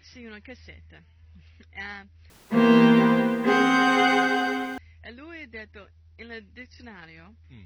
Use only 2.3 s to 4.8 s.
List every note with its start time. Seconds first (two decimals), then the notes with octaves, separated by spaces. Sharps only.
2.51 E3 A#3 B3 G4 C5
3.45 C4 G#4 F#5 G6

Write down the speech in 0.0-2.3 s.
Sì, una cassetta. Eh,